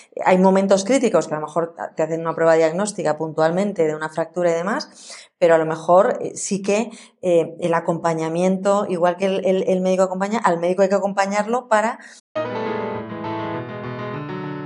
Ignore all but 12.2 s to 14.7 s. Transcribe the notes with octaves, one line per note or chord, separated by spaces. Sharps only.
A#2 D#4 D#5
B3 B4
G3
A3 A4
A#2 G#3 G#4
G3
A2
E3 G#3
A2 A3 A4
G#3
E3
B2
G#3
B2
G#3
D3
F#3
D3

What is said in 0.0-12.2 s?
hay momentos críticos que a lo mejor te hacen una prueba diagnóstica puntualmente de una fractura y demás, pero a lo mejor eh, sí que eh, el acompañamiento, igual que el, el, el, médico acompaña, al médico hay que acompañarlo para